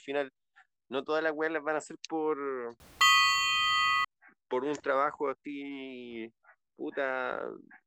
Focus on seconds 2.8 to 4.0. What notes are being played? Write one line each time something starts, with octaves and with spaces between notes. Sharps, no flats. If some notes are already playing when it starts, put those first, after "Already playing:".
C#6 D#6 B6 G7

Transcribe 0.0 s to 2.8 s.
final no todas las weas las van a hacer por,